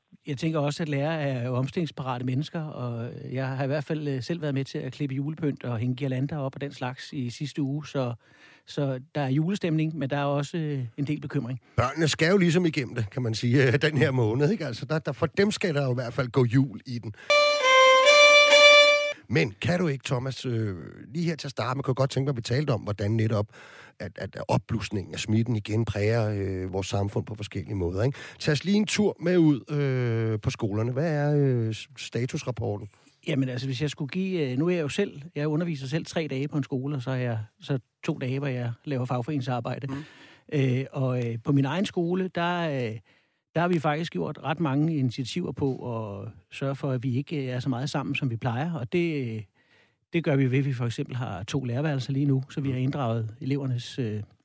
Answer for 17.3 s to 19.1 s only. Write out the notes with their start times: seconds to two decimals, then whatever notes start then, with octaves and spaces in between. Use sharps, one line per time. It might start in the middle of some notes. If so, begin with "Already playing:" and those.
Already playing: D5
17.61 C5
18.05 D5
18.49 D5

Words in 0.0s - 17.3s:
jeg tænker også, at lærere er omstillingsparate mennesker, og jeg har i hvert fald øh, selv været med til at klippe julepynt og hænge girlander op og den slags i sidste uge, så, så der er julestemning, men der er også øh, en del bekymring. Børnene skal jo ligesom igennem det, kan man sige, øh, den her måned. Ikke? Altså, der, der, for dem skal der jo i hvert fald gå jul i den.